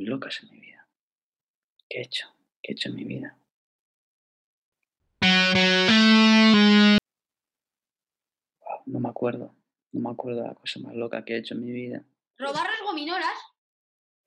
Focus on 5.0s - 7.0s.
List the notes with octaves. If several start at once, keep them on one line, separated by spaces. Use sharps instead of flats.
F#3
F#3
A3
G#3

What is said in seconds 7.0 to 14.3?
Wow, no me acuerdo. No me acuerdo de la cosa más loca que he hecho en mi vida. ¿Robar las gominolas?